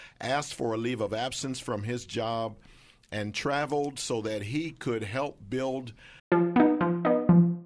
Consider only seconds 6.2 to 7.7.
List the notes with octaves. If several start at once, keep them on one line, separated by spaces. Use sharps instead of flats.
F3
B3 D#4
F3
B3 D#4
F3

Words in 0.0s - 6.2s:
asked for a leave of absence from his job and traveled so that he could help build